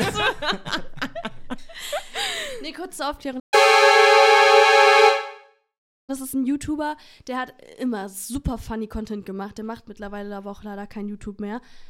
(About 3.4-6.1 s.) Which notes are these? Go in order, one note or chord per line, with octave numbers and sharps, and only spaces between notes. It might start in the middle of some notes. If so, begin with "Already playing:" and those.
G#4 A4 C#5 G5 G#5